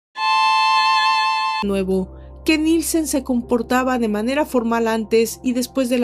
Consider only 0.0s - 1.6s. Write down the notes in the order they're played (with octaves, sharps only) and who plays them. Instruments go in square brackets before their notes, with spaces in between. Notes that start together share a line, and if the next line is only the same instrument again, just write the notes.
[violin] A5 C6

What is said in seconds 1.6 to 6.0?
nuevo que Nielsen se comportaba de manera formal antes y después del